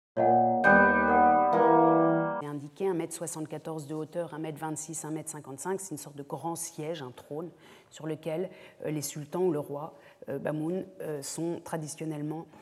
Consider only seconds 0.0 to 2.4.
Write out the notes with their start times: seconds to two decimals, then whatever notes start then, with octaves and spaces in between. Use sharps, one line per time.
0.17 A#2 C#5 D#5 F#5
0.64 D#2 G3 B3 G6
1.08 A#4 F#5
1.53 E3 A#3